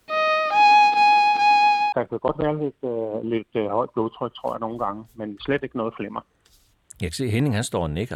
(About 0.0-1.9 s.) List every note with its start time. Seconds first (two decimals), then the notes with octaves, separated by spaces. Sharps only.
0.10 D#5
0.53 G#5
0.96 G#5
1.39 G#5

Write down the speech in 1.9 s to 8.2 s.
Der kan godt være lidt, øh, lidt øh, højt blodtryk, tror jeg, nogle gange, men slet ikke noget flimmer. Jeg kan se, Henning han står og nikker.